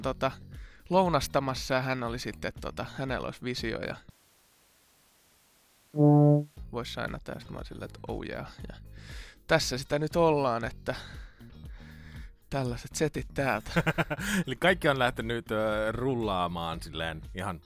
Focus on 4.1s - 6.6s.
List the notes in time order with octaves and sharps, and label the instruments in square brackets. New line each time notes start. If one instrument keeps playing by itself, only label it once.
[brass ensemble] D3